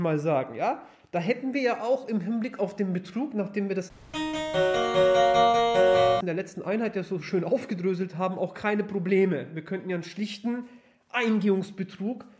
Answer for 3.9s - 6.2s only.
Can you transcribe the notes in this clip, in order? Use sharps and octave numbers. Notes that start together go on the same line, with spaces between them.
D#4
D#4
F#3
A#3
F#3
A#3
A#3
A#3
F#3
A#2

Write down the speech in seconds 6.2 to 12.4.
in der letzten Einheit ja so schön aufgedröselt haben, auch keine Probleme. Wir könnten ja einen schlichten Eingehungsbetrug